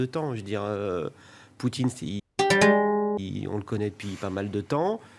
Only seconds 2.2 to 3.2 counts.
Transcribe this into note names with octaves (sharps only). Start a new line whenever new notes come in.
G4
G3
G#3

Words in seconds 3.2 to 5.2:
on le connaît depuis pas mal de temps.